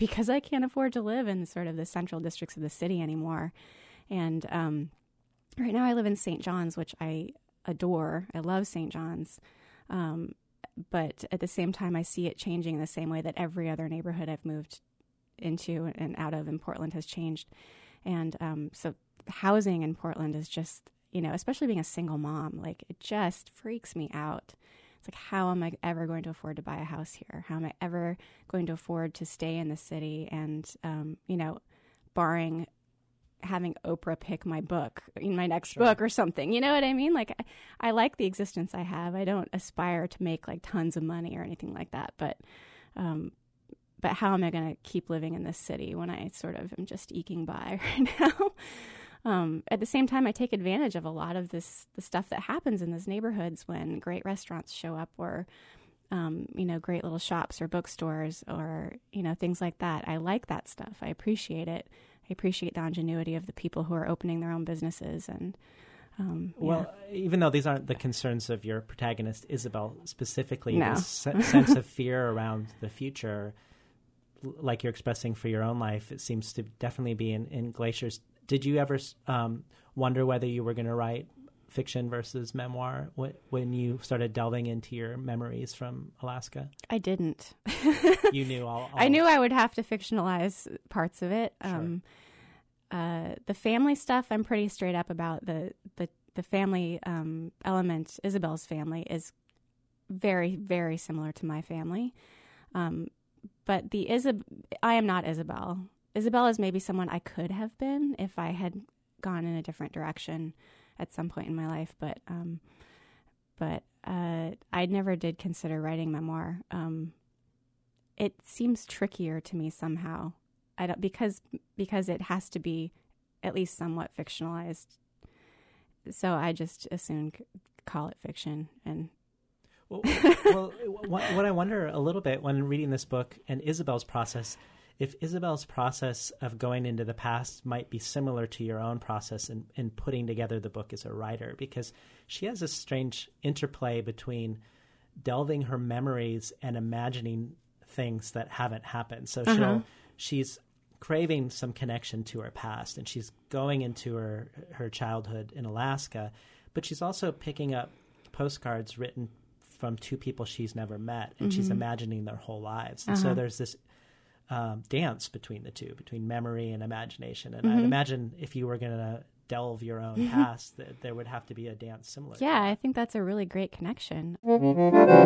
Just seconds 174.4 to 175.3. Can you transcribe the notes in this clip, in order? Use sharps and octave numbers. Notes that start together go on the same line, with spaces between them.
A#3
C#3
F3
G3 A3 D4 F4
C#3 E3 F3 G3 F#4 C5